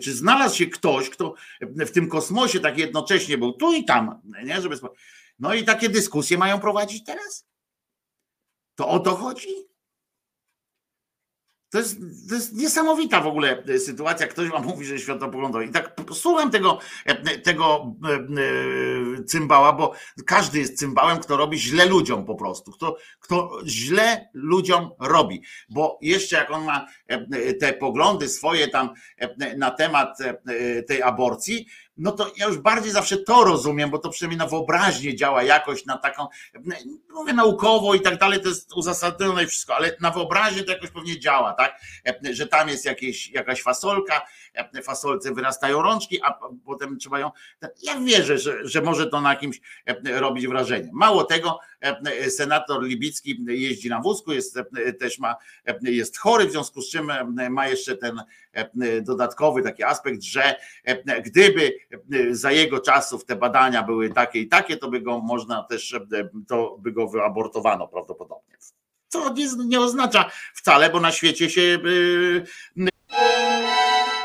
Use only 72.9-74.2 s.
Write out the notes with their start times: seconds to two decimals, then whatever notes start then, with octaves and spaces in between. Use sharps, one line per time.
73.13 A#3 B4 F#5 G#5 E6 G6
73.62 A4 F#5 B5 E6 G6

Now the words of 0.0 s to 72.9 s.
Czy znalazł się ktoś, kto w tym kosmosie tak jednocześnie był tu i tam, nie? Żeby... No i takie dyskusje mają prowadzić teraz? To o to chodzi? To jest, to jest niesamowita w ogóle sytuacja. Ktoś wam mówi, że światopoglądowy. I tak słucham tego, tego cymbała, bo każdy jest cymbałem, kto robi źle ludziom po prostu, kto, kto źle ludziom robi, bo jeszcze jak on ma e, te poglądy swoje tam e, na temat e, tej aborcji, no to ja już bardziej zawsze to rozumiem, bo to przynajmniej na wyobraźnię działa jakoś, na taką, mówię naukowo i tak dalej, to jest uzasadnione i wszystko, ale na wyobraźnię to jakoś pewnie działa, tak, że tam jest jakieś, jakaś fasolka, fasolce wyrastają rączki, a potem trzeba ją, ja wierzę, że, że może to na kimś robić wrażenie. Mało tego, senator Libicki jeździ na wózku, jest, też ma, jest chory, w związku z czym ma jeszcze ten dodatkowy taki aspekt, że gdyby za jego czasów te badania były takie i takie, to by go można też, to by go wyabortowano prawdopodobnie. Co nie, nie oznacza wcale, bo na świecie się y,